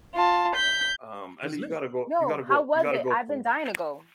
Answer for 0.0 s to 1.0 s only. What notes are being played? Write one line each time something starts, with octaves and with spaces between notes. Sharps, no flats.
F4 A5
G6 B6